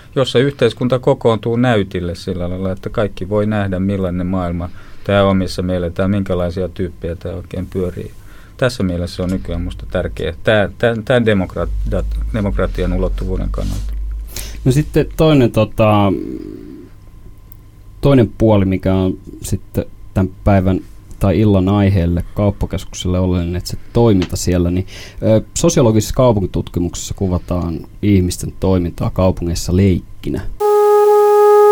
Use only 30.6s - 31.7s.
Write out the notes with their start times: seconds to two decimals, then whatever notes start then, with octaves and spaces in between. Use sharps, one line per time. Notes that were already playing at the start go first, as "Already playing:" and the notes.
Already playing: G#4
31.06 G#4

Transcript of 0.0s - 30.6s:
jossa yhteiskunta kokoontuu näytille sillä lailla, että kaikki voi nähdä, millainen maailma tämä on, missä meillä tämä, minkälaisia tyyppejä tämä oikein pyörii. Tässä mielessä se on nykyään minusta tärkeä, tämä, tämä, tämä demokratian ulottuvuuden kannalta. No sitten toinen, tota, toinen puoli, mikä on sitten tämän päivän tai illan aiheelle kauppakeskukselle oleellinen, että se toiminta siellä, niin ö, sosiologisessa kaupunkitutkimuksessa kuvataan ihmisten toimintaa kaupungeissa leikkinä.